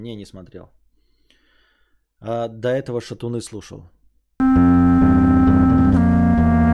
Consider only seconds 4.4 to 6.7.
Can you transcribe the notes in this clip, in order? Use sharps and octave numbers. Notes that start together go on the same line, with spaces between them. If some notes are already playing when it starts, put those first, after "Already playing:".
Already playing: C4
F2
E2 G2
E2 G2
A#2
A2
G2
F2 A#3 C4
E2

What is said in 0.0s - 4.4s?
Не, не смотрел. А до этого Шатуны слушал.